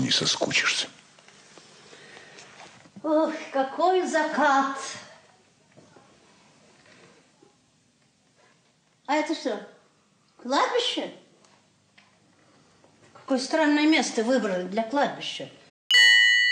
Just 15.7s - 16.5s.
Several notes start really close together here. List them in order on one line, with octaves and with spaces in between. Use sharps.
F#7 B6 A#6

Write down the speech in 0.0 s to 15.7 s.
не соскучишься. Ох, какой закат! А это что, кладбище? Какое странное место выбрали для кладбища.